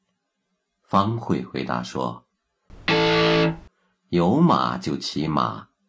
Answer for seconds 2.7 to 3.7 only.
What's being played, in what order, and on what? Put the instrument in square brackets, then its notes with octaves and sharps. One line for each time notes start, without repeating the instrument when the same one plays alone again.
[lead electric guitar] E3 A4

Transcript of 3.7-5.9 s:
：“有马就骑马，